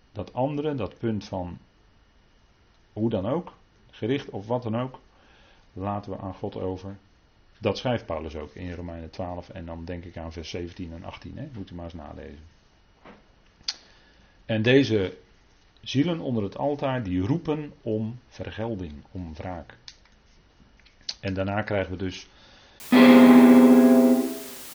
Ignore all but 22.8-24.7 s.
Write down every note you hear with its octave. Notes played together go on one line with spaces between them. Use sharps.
B3 C4 E4 G4 G#4 C5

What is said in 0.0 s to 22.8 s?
dat andere, dat punt van hoe dan ook, gericht of wat dan ook, laten we aan God over. Dat schrijft Paulus ook in Romeinen 12 en dan denk ik aan vers 17 en 18. Hè? Moet u maar eens nalezen. En deze zielen onder het altaar die roepen om vergelding, om wraak. En daarna krijgen we dus